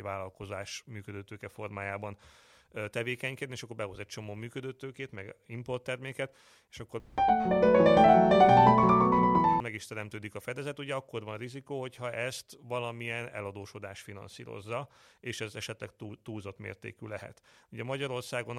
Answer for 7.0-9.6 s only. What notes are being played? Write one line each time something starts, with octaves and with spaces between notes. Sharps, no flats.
G5
A3 F#5
F#3
D5
A3 B4
C#5
E3
D5
A3 G5
E5
F#5
F#3
G3 D5
F#5
B2 G5
A5
A3 B5
F#3 C#6
D6
B3 C#6
B5
F#3
B5
E3 B5
A5